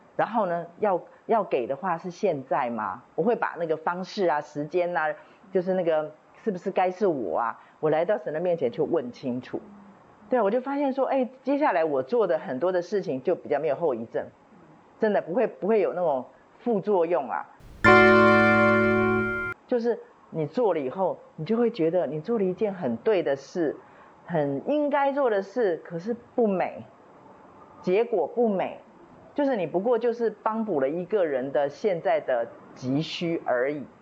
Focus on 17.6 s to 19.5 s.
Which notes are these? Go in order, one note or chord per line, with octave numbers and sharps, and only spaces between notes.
A2 F#4 D5 C6 F6 A6 C7 D7